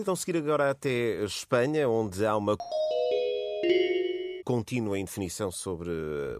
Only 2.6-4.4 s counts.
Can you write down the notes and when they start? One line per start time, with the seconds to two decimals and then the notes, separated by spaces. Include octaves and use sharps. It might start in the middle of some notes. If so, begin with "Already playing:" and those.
Already playing: F5
2.72 D#5
2.91 B4
3.11 G#4
3.63 F4
3.69 F#4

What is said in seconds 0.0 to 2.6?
então seguir agora até Espanha, onde há uma